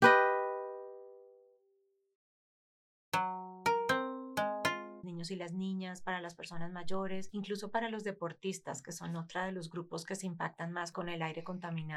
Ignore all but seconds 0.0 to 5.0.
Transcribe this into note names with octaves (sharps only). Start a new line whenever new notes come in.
G4 B4 D#5
F#3
A#4
C4
G#3
F4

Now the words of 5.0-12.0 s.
niños y las niñas, para las personas mayores, incluso para los deportistas, que son otra de los grupos que se impactan más con el aire contaminado